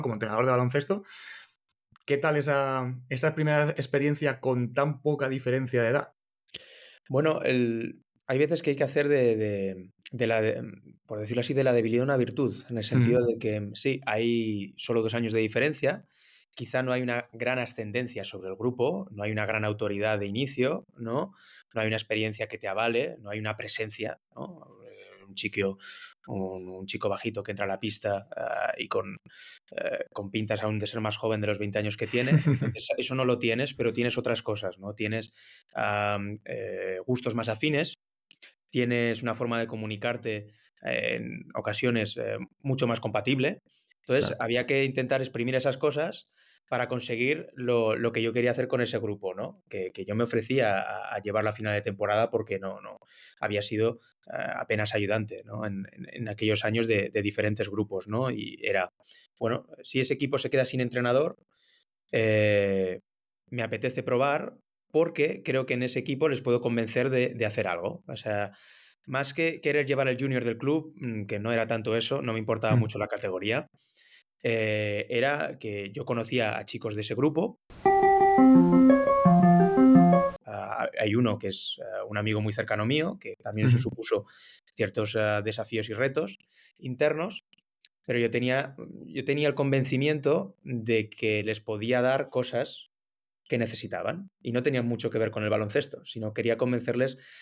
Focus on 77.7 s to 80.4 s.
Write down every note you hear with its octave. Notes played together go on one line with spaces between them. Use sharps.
G4
G4
G4
C4
F3
C4
C#5
C#5
F3
F3
G4
C4
F3
C#5